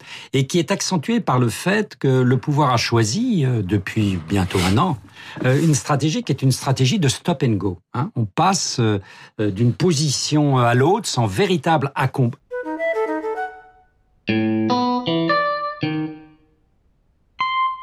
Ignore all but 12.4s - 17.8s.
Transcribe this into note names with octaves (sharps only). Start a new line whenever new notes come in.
B4
D#4
E5
A4
D#4
A4
F#5
A2
B3
E3
D5
D#3
C6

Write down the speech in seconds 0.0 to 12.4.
et qui est accentué par le fait que le pouvoir a choisi euh, depuis bientôt un an une stratégie qui est une stratégie de stop and go. Hein. On passe euh, d'une position à l'autre sans véritable